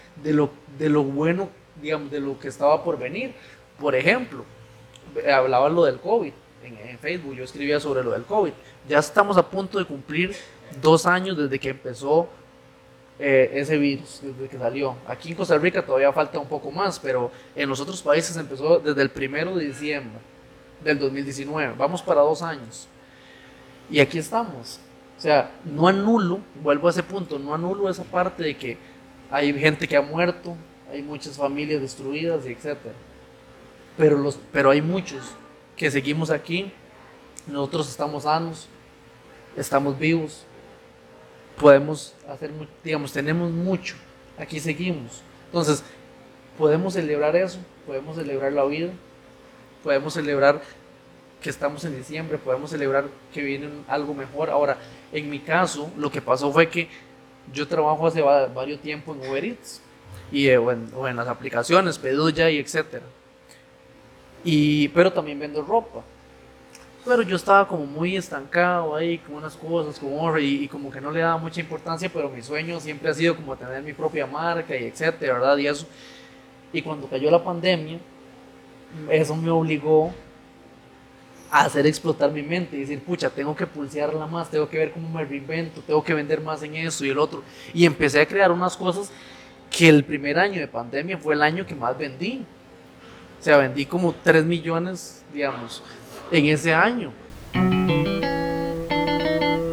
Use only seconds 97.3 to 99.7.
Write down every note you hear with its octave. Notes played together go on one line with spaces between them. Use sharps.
C3 F#3
C#3
D3 E3
G3
C#4
E3 D4
D4
D4
D#4
D4